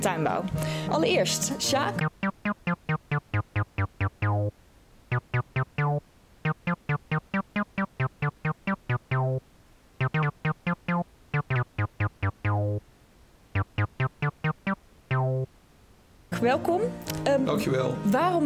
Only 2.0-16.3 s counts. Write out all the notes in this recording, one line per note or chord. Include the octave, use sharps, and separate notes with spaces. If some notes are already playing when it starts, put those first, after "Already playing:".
D#3
G3
G#3
F3
D#3
D3
G#2
G#2
G2
G2
G#2
B2
B2
C3
D3
D#3
F3
D3
D#3
G3
G#3
G3
C3
D3
D#3
G3
B2
C3
C3
D#3
D3
D#3
F3
F3
D3
C3
B2
G#2
G#2
G2
G#2
G2
G#2
C3
D3
D#3
G3
C3